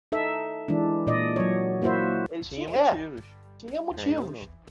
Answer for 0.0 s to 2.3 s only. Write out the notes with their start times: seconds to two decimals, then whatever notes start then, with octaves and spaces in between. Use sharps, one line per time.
0.12 D#4 A4 E5
0.68 E3 G#3 D4
1.07 A#2 D5 D#5
1.36 F#3 C#5
1.82 A#3 E4 F#4 C5 E5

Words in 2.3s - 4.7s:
Ele Tinha tinha, é, motivos. tinha motivos.